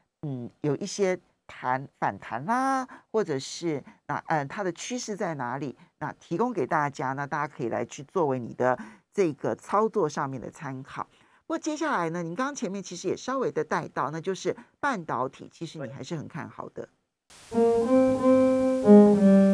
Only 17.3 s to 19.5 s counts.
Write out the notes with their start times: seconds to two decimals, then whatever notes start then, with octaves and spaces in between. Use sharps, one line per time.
17.52 A#3
17.85 C4
18.18 C4
18.83 G#3
19.17 G3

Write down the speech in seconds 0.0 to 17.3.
嗯，有一些弹反弹啦，或者是那嗯，它的趋势在哪里？那提供给大家，那大家可以来去作为你的这个操作上面的参考。不过接下来呢，您刚刚前面其实也稍微的带到，那就是半导体，其实你还是很看好的。